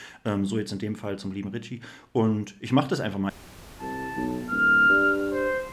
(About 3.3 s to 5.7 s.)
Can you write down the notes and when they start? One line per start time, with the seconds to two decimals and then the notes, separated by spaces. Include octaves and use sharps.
3.81 C2 A5
4.16 B1
4.51 D1 F6
4.89 G2
5.32 C5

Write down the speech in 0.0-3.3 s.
Ähm, so jetzt in dem Fall zum lieben Richie. Und ich mache das einfach mal.